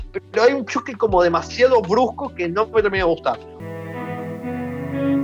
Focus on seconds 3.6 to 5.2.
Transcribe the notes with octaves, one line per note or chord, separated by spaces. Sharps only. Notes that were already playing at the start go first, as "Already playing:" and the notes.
Already playing: G#2 E3
B3
F#2 C#3 E3 B3
C#4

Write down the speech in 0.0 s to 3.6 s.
Pero hay un choque como demasiado brusco que no me termina de gustar.